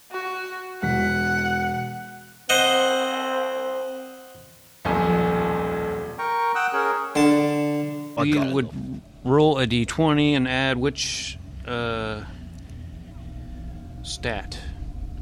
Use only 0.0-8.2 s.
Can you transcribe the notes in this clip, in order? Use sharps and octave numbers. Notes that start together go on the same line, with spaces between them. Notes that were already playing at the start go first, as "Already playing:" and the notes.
F#4
E1 F#5 B6
C4 C5 D#5 F#5
D#1 B1 F2 G#5
A#4 G5 A#5 C#6
F#5 G5 D#6 E6 F#6
C#4 G#4 A#4
D3 A5